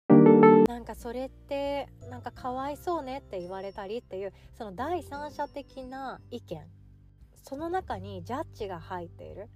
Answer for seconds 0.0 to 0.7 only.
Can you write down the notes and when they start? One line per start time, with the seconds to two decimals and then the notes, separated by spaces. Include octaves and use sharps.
0.10 D#3 G3 A#3 D4 G4
0.26 A4
0.43 A4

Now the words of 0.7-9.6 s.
なんかそれってなんかかわいそうねって言われたりっていうその第三者的な意見その中にジャッジが入っている。